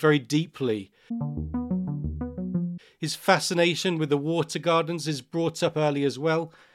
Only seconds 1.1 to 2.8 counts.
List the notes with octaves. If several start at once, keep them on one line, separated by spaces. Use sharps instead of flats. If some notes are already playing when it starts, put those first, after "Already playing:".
Already playing: A#3
D3
D#2
B3
F#3
D3
D#2
B3
F#3
F3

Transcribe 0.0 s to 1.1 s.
very deeply.